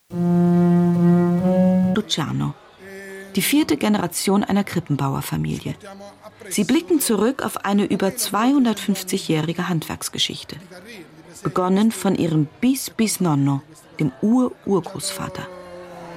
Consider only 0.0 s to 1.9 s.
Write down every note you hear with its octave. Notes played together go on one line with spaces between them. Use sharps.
F3
F3
F#3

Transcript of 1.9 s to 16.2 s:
Luciano. Die vierte Generation einer Krippenbauerfamilie. Sie blicken zurück auf eine über 250-jährige Handwerksgeschichte. Begonnen von ihrem. Il bis, bisnonno,